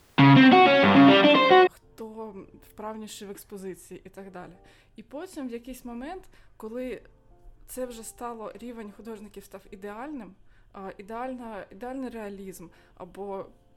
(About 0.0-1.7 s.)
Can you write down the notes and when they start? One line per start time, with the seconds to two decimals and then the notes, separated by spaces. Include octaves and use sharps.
0.19 C#3
0.37 C4
0.53 F#4
0.66 C#4
0.83 G2
0.95 C#3
1.08 G3
1.24 D4
1.36 C5
1.52 F#4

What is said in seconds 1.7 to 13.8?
хто вправніший в експозиції і так далі. І потім, в якийсь момент, коли це вже стало рівень художників став ідеальним, ідеальна, ідеальний реалізм або